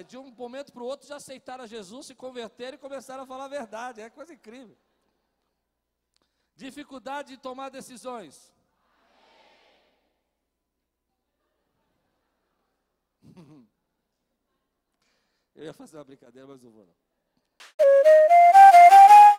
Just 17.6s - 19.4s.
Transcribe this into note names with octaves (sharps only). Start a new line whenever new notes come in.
D#5
C#5
D#5
F5
G5
F5
G5
G#5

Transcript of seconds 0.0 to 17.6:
De um momento para o outro já aceitaram Jesus, se converteram e começaram a falar a verdade. É coisa incrível. Dificuldade de tomar decisões. eu ia fazer uma brincadeira, mas não vou não.